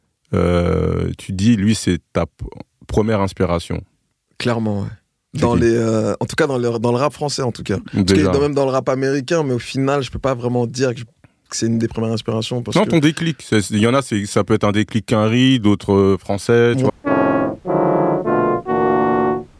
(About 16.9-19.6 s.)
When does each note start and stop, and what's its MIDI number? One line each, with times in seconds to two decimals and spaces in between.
17.06 17.49 41
17.06 17.49 45
17.06 17.49 48
17.06 17.49 51
17.06 17.49 53
17.06 17.49 61
17.66 18.19 50
17.66 18.19 51
17.66 18.19 53
17.66 18.19 54
17.66 18.19 56
17.66 18.19 64
18.25 18.55 34
18.25 18.55 47
18.25 18.55 50
18.25 18.55 57
18.25 18.55 65
18.67 19.38 38
18.67 19.38 46
18.67 19.38 52
18.67 19.38 58
18.67 19.38 62
18.67 19.38 66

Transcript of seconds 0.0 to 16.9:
euh, tu dis, lui, c'est ta première inspiration. Clairement, ouais. Dans les, euh, en tout cas, dans le, dans le rap français, en tout cas. Parce Déjà. que même dans le rap américain, mais au final, je peux pas vraiment dire que, c'est une des premières inspirations. Parce Non, que ton déclic. Il y en a, ça peut être un déclic Quinry, d'autres euh, français, tu mon